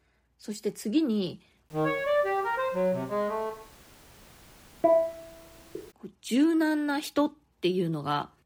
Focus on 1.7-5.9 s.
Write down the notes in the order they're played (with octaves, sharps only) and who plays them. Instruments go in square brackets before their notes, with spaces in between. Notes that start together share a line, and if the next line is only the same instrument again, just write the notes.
[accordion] D#3
C#5
D5
G4
A#4
C5
F#3
C3
G#3
A3
[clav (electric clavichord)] E4